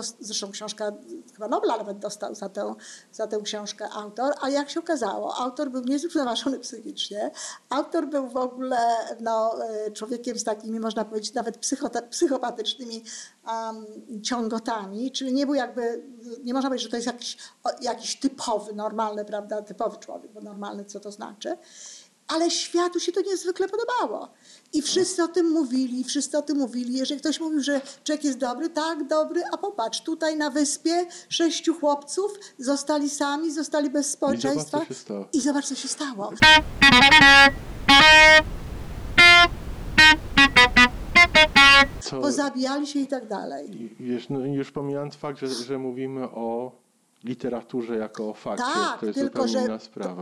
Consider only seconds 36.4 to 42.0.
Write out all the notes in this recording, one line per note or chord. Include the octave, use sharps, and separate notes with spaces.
D#4
C#4
B3
C#4
D#4
C#4
C#4
D#4
F4
D#4
C#4
B3
B3
F4
D#4
C#4